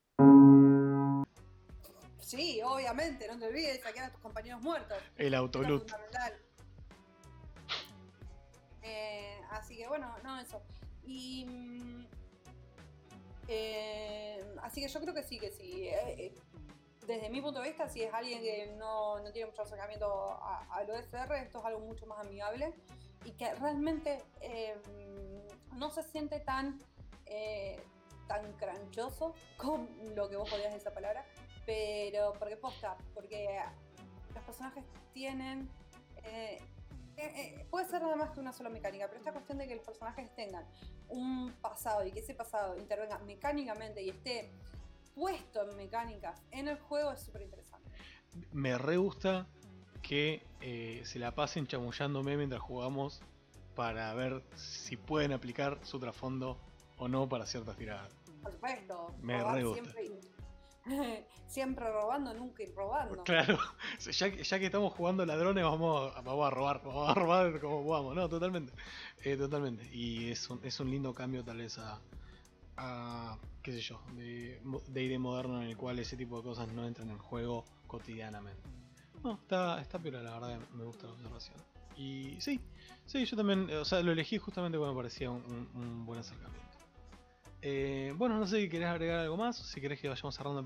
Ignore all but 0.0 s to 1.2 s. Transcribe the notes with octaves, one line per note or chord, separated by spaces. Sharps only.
C#3